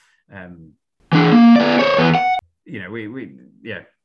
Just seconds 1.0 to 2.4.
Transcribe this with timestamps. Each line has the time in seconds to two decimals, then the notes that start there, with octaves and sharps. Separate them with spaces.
1.13 E3 D4
1.32 A#3
1.56 B3 D5
1.79 C5 C#5
1.98 E2 B3
2.15 F#5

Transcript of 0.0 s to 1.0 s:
um,